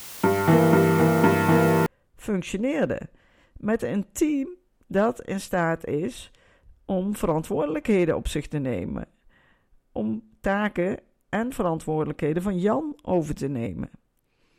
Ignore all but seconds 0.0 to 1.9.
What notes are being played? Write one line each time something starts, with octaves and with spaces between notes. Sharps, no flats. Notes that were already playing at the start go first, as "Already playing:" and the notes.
G2
E3 A#3
G2
E3 A#3
G2
E3 A#3